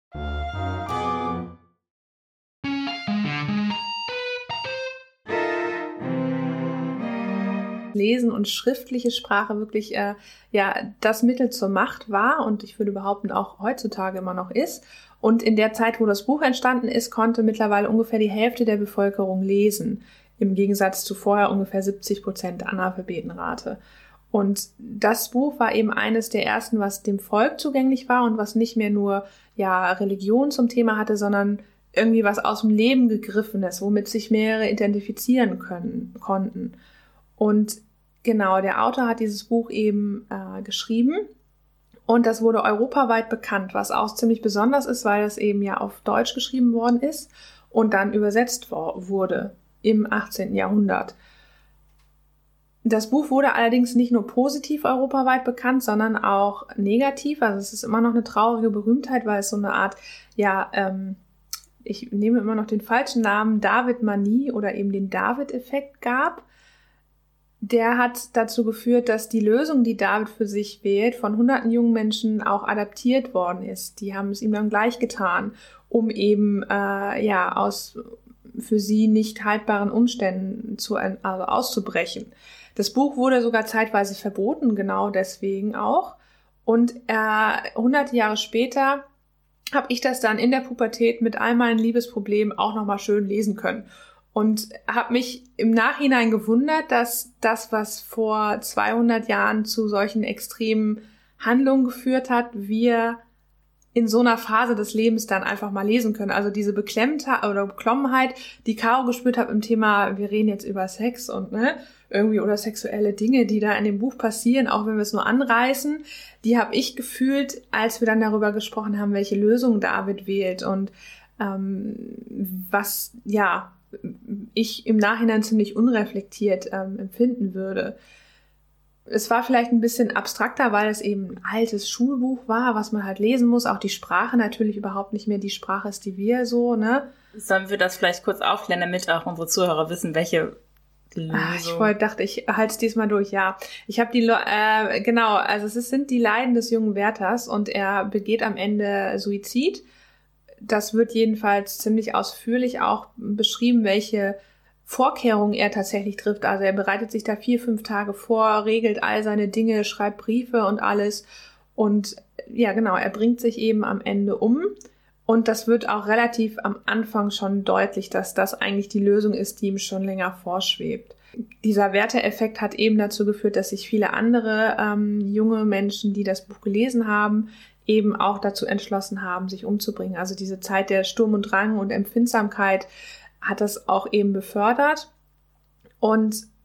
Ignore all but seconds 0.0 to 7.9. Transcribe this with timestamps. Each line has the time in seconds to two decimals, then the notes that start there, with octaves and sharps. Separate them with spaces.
0.15 D2 F5
0.53 F#2 D#4
0.89 F2 B2 B3 G#4 D6
2.64 C#4
2.87 F5
3.08 G#3
3.24 D3
3.48 G#3
3.70 A#5
4.09 B4
4.51 A#5
4.65 C5
5.27 D#4 F4 A4 A#4 D#5 E5
5.99 C3 E3 C4
6.97 G3 A#3 D#5